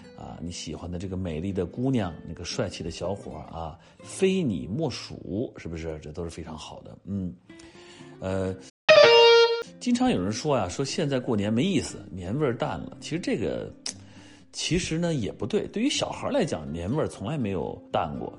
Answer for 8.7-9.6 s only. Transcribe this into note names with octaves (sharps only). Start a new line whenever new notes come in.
D#5
D5
A#4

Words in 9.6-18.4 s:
经常有人说呀，说现在过年没意思，年味儿淡了。其实这个。其实呢也不对，对于小孩来讲，年味从来没有淡过。